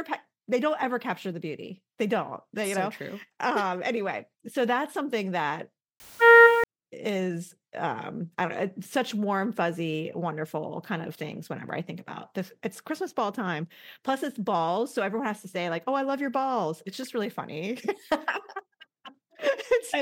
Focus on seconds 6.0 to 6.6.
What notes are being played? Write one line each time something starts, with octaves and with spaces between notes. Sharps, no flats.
A#4